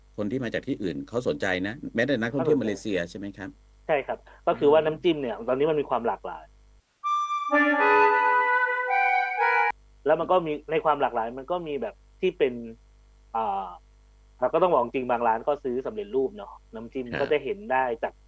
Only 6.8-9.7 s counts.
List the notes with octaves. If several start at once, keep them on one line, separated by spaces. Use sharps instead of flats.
D6
C#4 D4 D5
G#4 B4 A5
B4
F#5 G5
A#4 B4 G#5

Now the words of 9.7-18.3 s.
แล้วมันก็มีในความหลากหลาย มันก็มีแบบที่เป็นอ่าเราก็ต้องบอกจริงบางร้านก็ซื้อสำเร็จรูปเนาะน้ำจิ้มครับก็จะเห็นได้จาก